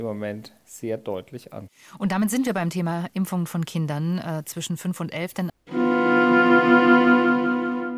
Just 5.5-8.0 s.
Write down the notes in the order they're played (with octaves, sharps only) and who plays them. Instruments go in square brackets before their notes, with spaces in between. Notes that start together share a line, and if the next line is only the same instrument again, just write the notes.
[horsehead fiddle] B3 F4